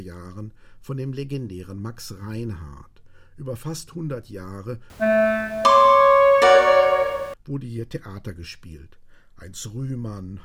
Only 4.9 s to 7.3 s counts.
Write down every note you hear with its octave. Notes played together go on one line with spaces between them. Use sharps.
A3
C#5 C6 D6
F#4 A#4 D5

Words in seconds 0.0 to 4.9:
Jahren von dem legendären Max Reinhardt. Über fast 100 Jahre